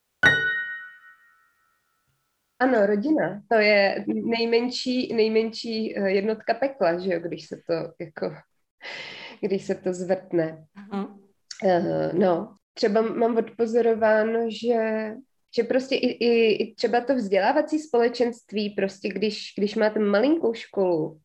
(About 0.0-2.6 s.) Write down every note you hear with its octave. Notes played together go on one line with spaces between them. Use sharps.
F#6 A#6